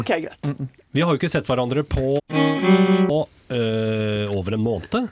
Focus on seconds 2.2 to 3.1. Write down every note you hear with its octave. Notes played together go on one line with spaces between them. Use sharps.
D#3 C#4
F#3 G3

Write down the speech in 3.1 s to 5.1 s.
øh, over en måned.